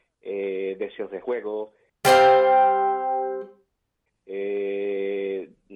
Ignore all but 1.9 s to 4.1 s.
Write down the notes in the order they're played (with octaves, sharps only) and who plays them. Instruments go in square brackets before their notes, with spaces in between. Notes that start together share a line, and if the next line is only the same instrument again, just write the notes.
[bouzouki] G3 C4 C5 F5